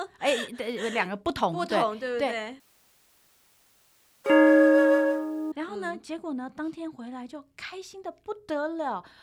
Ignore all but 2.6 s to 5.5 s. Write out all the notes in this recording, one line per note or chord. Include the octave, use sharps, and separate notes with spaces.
D#4 G#4 C#5